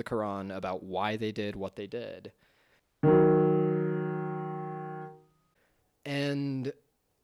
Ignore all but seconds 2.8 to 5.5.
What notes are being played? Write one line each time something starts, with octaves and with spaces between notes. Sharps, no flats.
D#3 F#3